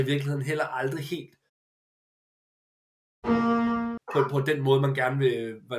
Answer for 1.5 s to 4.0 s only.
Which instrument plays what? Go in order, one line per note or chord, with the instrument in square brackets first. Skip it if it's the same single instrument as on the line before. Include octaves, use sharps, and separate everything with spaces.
[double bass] A#3